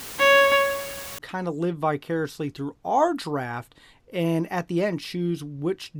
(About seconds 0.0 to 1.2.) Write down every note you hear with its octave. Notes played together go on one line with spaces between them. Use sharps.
C#5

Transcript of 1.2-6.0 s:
kind of live vicariously through our draft and at the end choose which